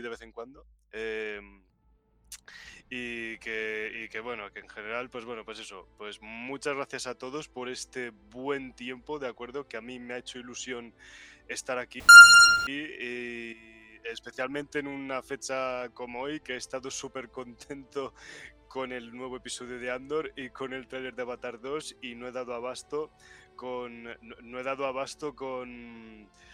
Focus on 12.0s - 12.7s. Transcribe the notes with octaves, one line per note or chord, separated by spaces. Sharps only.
F6